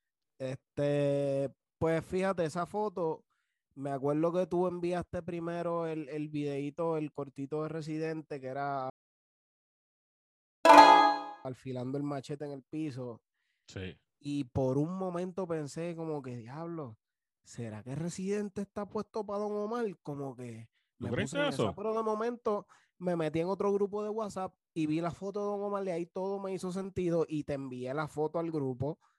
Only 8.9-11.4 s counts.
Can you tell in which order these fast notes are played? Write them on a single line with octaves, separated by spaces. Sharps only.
E4 D4 F3 G#4